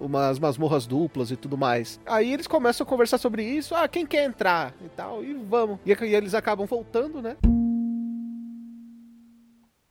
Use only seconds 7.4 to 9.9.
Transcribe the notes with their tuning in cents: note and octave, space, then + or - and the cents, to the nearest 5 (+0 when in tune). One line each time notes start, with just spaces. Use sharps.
A#3 +0 C#4 -30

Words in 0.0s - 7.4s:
Umas masmorras duplas e tudo mais. Aí eles começam a conversar sobre isso. Ah, quem quer entrar? E tal, e vamos. E, e eles acabam voltando, né?